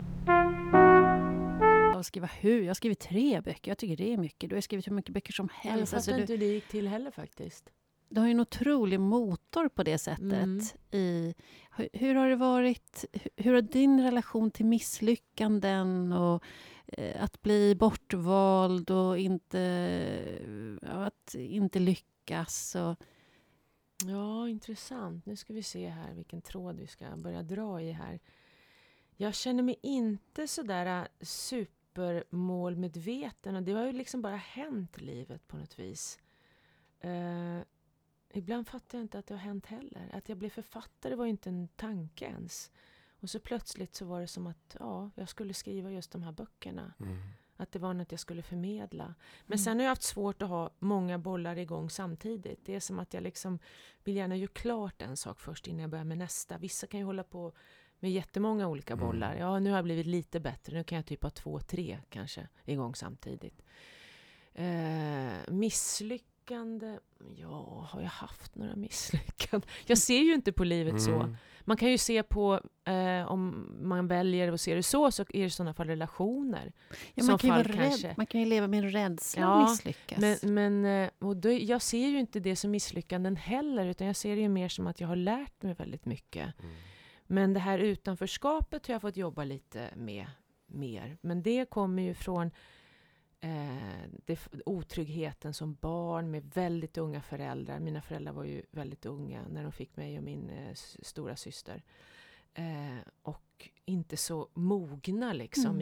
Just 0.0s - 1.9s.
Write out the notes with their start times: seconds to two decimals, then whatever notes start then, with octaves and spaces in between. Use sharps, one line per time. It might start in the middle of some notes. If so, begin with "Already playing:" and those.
Already playing: C#3 F3
0.28 F4
0.72 A2 F3 C4 D#4 F#4
1.61 A4